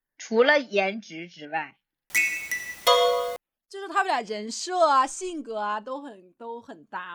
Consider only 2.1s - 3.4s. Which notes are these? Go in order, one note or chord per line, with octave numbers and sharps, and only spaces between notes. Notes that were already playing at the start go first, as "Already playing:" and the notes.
B6 C#7 D#7 E7
B6
B4 C#5 F5 B5 C#6 D#6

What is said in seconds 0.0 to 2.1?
除了颜值之外，